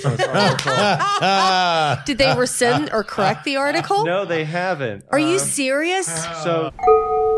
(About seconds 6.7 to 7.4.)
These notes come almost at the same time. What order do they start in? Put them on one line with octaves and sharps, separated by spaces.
G5 F#5 A4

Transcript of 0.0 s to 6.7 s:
on this article. Did they rescind or correct the article? no, they haven't. Are you Um, serious? So